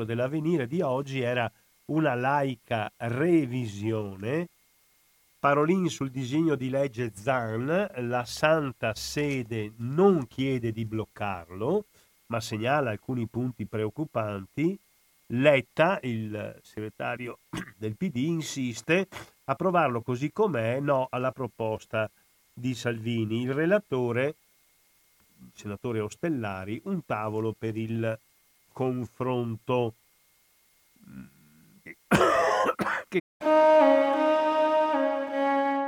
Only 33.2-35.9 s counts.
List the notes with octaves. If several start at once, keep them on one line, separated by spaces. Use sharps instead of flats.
D#4
C#4
D#4
C#4
C#4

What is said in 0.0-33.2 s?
dell'avvenire di oggi era Una laica revisione. Parolin sul disegno di legge Zan, la Santa Sede non chiede di bloccarlo, ma segnala alcuni punti preoccupanti. Letta, il segretario del PD, insiste a provarlo così com'è, no alla proposta di Salvini. Il relatore, il senatore Ostellari, un tavolo per il confronto. Che